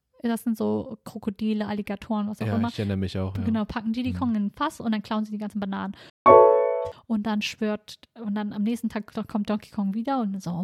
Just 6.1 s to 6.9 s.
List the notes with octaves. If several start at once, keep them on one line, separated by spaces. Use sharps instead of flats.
A4 B4 C#5 E5 A5 C#6